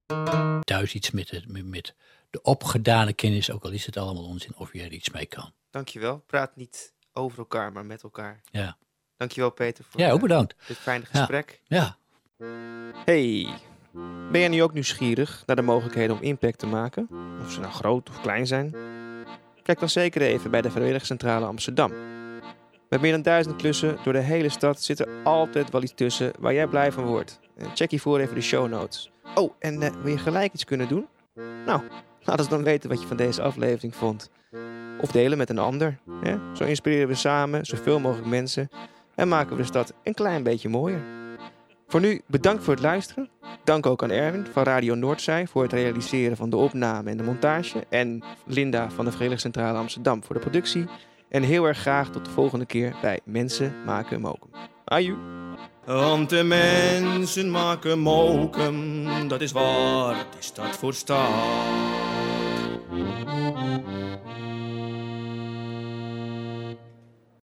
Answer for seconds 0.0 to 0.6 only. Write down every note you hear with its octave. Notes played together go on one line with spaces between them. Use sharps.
D#3
E3
D#3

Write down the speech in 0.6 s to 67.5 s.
thuis iets met, het, met, met de opgedane kennis, ook al is het allemaal onzin, of je er iets mee kan. Dankjewel. Praat niet over elkaar, maar met elkaar. Ja. Dankjewel Peter voor ja, ook bedankt. dit fijne gesprek. Ja. Hey, ben jij nu ook nieuwsgierig naar de mogelijkheden om impact te maken? Of ze nou groot of klein zijn? Kijk dan zeker even bij de Vrijwilligcentrale Amsterdam. Met meer dan duizend klussen door de hele stad zit er altijd wel iets tussen waar jij blij van wordt. Check hiervoor even de show notes. Oh, en uh, wil je gelijk iets kunnen doen? Nou, laat ons dan weten wat je van deze aflevering vond. Of delen met een ander. Zo inspireren we samen zoveel mogelijk mensen en maken we de stad een klein beetje mooier. Voor nu bedankt voor het luisteren. Dank ook aan Erwin van Radio Noordzij voor het realiseren van de opname en de montage. En Linda van de Vrijwilligcentrale Amsterdam voor de productie. En heel erg graag tot de volgende keer bij Mensen Maken Mokum. Aju! Want de mensen maken mokum, dat is waar, het is dat voor staat.